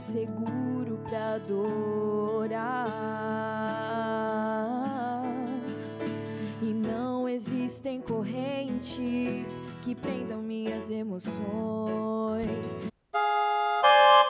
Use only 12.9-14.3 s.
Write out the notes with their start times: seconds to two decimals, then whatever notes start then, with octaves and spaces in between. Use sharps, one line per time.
13.14 G#4 F5
13.83 C5 D5 G#5 C6